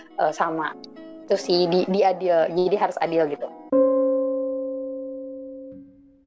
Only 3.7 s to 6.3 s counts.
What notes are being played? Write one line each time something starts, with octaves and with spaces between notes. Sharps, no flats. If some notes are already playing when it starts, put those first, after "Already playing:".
C#4 C5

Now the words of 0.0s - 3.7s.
uh, sama. Itu sih di, di adil. Jadi harus adil gitu.